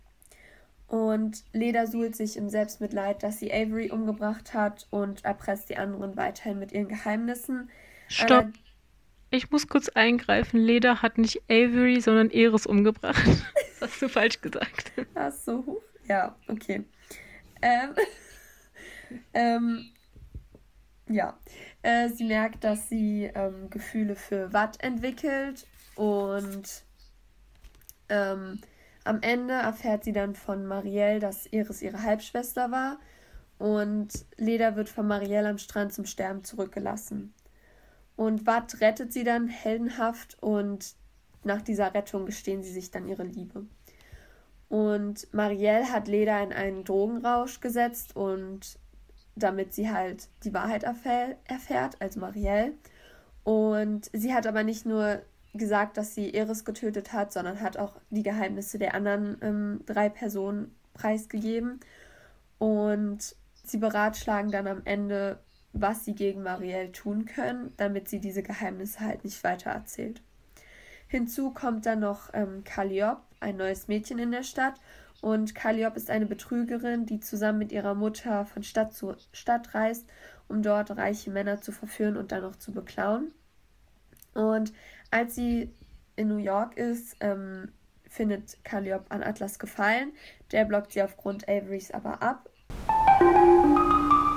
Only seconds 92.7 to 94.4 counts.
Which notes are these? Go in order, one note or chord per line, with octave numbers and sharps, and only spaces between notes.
A5
G5
F4
G#5
D4
D#6
D#6
D6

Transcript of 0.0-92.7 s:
Und Leda suhlt sich im Selbstmitleid, dass sie Avery umgebracht hat und erpresst die anderen weiterhin mit ihren Geheimnissen. Stopp. Äh, ich muss kurz eingreifen. Leda hat nicht Avery, sondern Eris umgebracht. Das hast du falsch gesagt. Ach so. Ja, okay. Ähm, ähm, ja. Äh, sie merkt, dass sie ähm, Gefühle für Watt entwickelt und ähm, am Ende erfährt sie dann von Marielle, dass Iris ihre Halbschwester war und Leda wird von Marielle am Strand zum Sterben zurückgelassen. Und Watt rettet sie dann heldenhaft und nach dieser Rettung gestehen sie sich dann ihre Liebe. Und Marielle hat Leda in einen Drogenrausch gesetzt und damit sie halt die Wahrheit erfährt, als Marielle. Und sie hat aber nicht nur gesagt, dass sie Iris getötet hat, sondern hat auch die Geheimnisse der anderen ähm, drei Personen preisgegeben. Und sie beratschlagen dann am Ende, was sie gegen Marielle tun können, damit sie diese Geheimnisse halt nicht weiter erzählt. Hinzu kommt dann noch ähm, Calliope, ein neues Mädchen in der Stadt, und Calliope ist eine Betrügerin, die zusammen mit ihrer Mutter von Stadt zu Stadt reist, um dort reiche Männer zu verführen und dann noch zu beklauen. Und als sie in New York ist, ähm, findet Calliope an Atlas gefallen. Der blockt sie aufgrund Averys aber ab.